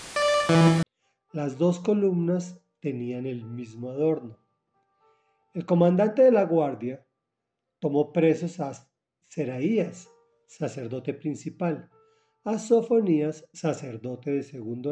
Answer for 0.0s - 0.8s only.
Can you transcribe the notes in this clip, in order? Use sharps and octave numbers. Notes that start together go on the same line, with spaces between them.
D5
E3